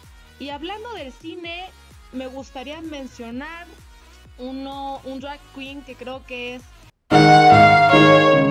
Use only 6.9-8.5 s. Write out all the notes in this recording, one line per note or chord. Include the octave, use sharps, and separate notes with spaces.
D#3 G#3 D#4 F#5
G#2 F5
D#3 G#3 D#4 C#5
C#3